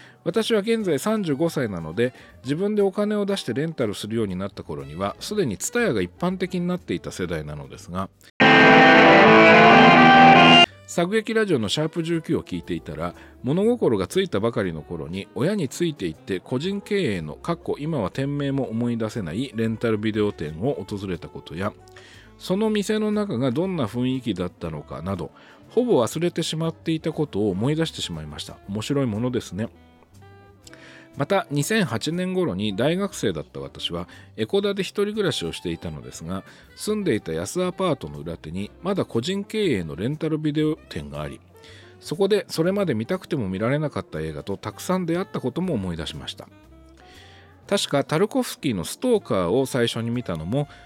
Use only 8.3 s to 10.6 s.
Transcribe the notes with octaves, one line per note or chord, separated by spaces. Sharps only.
A2 C4
E3
E3
A3
A2 G3
E3
E4
A2
F4
E2 G4
F4
E2 G4
E2
E2 F4